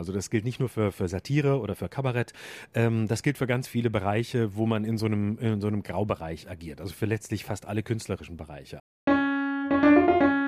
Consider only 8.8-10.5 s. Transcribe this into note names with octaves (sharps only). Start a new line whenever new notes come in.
C#4
C#4
D4
F4
F4
C#4